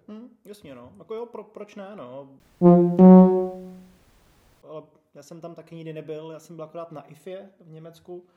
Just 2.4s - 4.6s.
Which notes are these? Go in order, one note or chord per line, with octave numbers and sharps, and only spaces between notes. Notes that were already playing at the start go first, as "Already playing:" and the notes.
F3
F#3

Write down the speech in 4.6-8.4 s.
Ale já jsem tam taky nikdy nebyl, já jsem byl akorát na IFE v Německu.